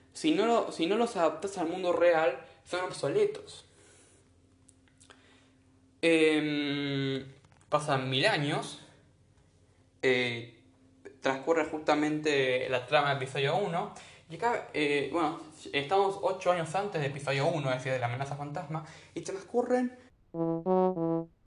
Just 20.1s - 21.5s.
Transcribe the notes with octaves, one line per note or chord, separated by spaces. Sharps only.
E3
F#3
E3